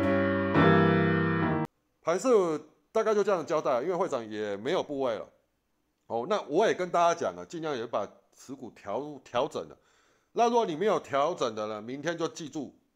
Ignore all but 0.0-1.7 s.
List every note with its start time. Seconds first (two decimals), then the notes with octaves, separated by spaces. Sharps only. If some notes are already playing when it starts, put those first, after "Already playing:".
Already playing: G2 G3 C#4 E4
0.54 G2 E3 A#3
1.42 D#3 A#3 E4